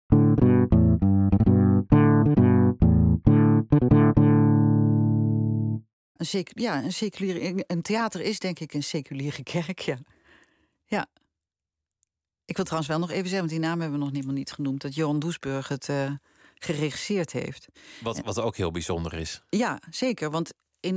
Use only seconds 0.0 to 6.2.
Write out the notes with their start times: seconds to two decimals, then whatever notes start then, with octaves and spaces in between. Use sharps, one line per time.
0.12 A2 D3
0.38 D3
0.42 G2 B2
0.72 E2 A2
1.02 G2
1.32 G2
1.40 A2
1.46 G2 B2
1.92 A2 D3
2.26 D3
2.37 G2 B2
2.82 E2 A2
3.27 A2 D3
3.72 D3
3.82 B2
3.91 A2 D3
4.17 A2 D3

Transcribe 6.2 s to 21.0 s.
een, ja, een seculiere. Een theater is denk ik een seculiere kerk, ja. Ja. Ik wil trouwens wel nog even zeggen, want die naam hebben we nog niet, niet genoemd, dat Johan Doesburg het uh, geregisseerd heeft. Wat, wat ook heel bijzonder is. Ja, zeker. Want in